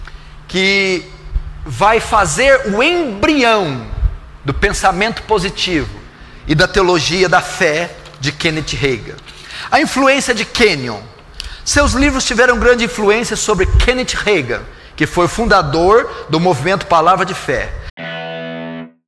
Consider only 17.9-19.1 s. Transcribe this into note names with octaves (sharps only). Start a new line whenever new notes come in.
E2 B3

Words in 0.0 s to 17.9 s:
que vai fazer o embrião do pensamento positivo e da teologia da fé de Kenneth Reagan. A influência de Kenyon. Seus livros tiveram grande influência sobre Kenneth Reagan, que foi fundador do movimento Palavra de Fé,